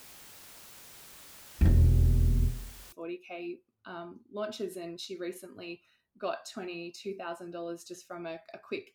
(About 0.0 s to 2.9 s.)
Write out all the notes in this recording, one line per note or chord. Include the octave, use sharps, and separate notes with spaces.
E1 D#2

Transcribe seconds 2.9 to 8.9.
40K um, launches, and she recently got $22,000 just from a, a, quick